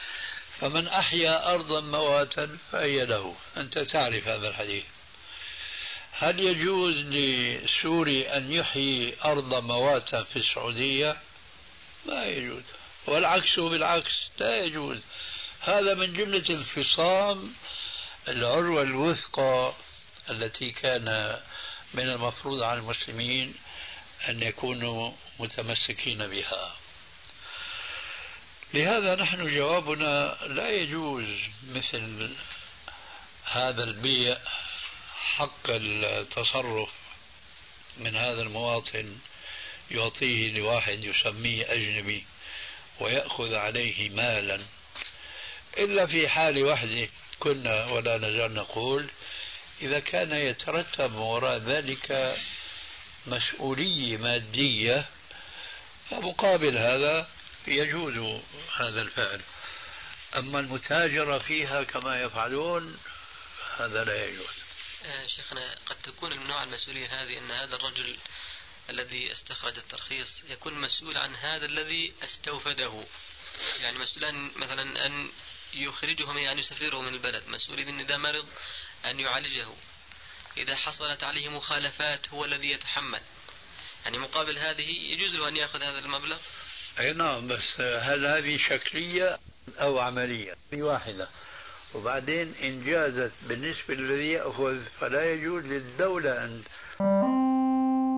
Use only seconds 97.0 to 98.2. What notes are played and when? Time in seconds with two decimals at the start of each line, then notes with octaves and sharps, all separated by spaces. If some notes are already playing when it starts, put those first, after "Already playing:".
Already playing: G3
97.23 C4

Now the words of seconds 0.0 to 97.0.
فمن أحيا أرضا مواتا فهي له. أنت تعرف هذا الحديث. هل يجوز لسوري أن يحيي أرض مواتا في السعودية؟ ما يجوز. والعكس بالعكس لا يجوز. هذا من جملة انفصام العروة الوثقى التي كان من المفروض على المسلمين أن يكونوا متمسكين بها. لهذا نحن جوابنا لا يجوز مثل هذا البيع حق التصرف من هذا المواطن يعطيه لواحد يسميه أجنبي ويأخذ عليه مالا. إلا في حال وحده كنا ولا نزال نقول إذا كان يترتب وراء ذلك مسؤولية مادية فمقابل هذا يجوز هذا الفعل. أما المتاجرة فيها كما يفعلون هذا لا يجوز. آه شيخنا قد تكون من نوع المسؤولية هذه أن هذا الرجل الذي استخرج الترخيص يكون مسؤول عن هذا الذي استوفده. يعني مسؤولا مثلا أن يخرجه من أن يسافره من البلد. مسؤول إن إذا مرض أن يعالجه. إذا حصلت عليه مخالفات هو الذي يتحمل. يعني مقابل هذه يجوز له أن يأخذ هذا المبلغ؟ أي نعم بس هل هذه شكلية أو عملية؟ في واحدة. وبعدين إن جازت بالنسبة للذي يأخذ فلا يجوز للدولة أن